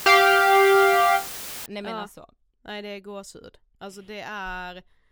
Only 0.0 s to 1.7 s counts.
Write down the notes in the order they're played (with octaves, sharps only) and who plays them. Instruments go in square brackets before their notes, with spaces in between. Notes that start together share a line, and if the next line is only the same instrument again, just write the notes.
[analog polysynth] G4 F5